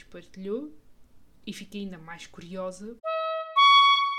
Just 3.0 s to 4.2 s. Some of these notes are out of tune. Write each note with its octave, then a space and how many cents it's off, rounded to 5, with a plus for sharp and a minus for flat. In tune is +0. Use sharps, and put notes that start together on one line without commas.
E5 -40
C#6 +20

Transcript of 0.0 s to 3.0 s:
partilhou e fiquei ainda mais curiosa